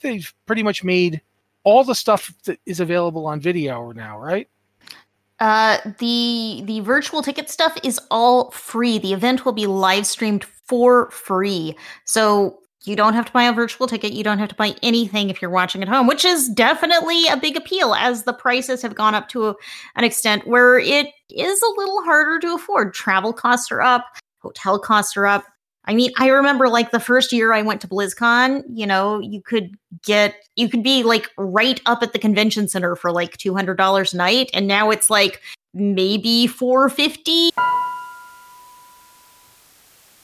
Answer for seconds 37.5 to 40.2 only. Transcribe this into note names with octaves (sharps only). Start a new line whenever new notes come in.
B5 F6